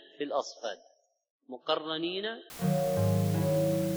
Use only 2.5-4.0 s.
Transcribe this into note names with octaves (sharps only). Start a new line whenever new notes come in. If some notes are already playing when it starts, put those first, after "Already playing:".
D#3 F#3 A#3
G#2
F#3 C#4 E4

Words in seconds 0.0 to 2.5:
في الأصفاد. مقرنين